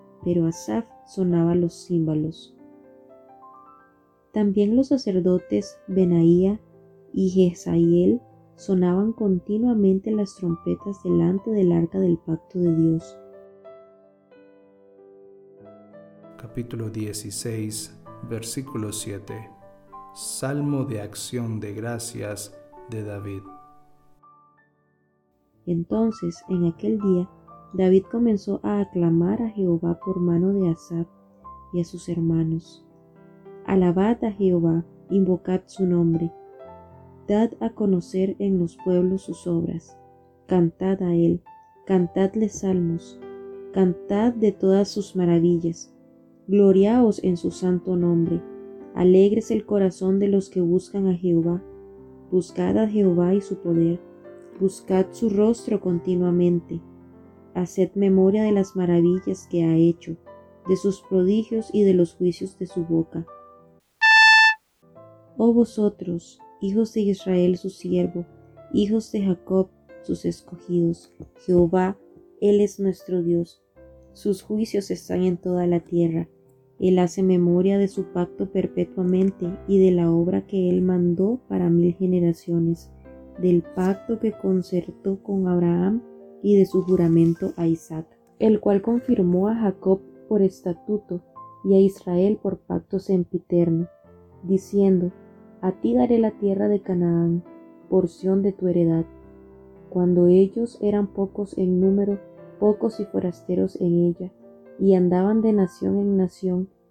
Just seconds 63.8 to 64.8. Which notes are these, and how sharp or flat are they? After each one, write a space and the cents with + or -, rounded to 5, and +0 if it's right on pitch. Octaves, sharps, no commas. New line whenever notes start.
A5 +5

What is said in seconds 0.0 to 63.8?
pero Asaf sonaba los címbalos. También los sacerdotes Benaía y Jezael sonaban continuamente las trompetas delante del arca del pacto de Dios. Capítulo 16, versículo 7. Salmo de acción de gracias de David. Entonces, en aquel día, David comenzó a aclamar a Jehová por mano de Asaf y a sus hermanos. Alabad a Jehová, invocad su nombre Dad a conocer en los pueblos sus obras. Cantad a él, cantadle salmos, cantad de todas sus maravillas. Gloriaos en su santo nombre. Alegres el corazón de los que buscan a Jehová. Buscad a Jehová y su poder. Buscad su rostro continuamente. Haced memoria de las maravillas que ha hecho, de sus prodigios y de los juicios de su boca.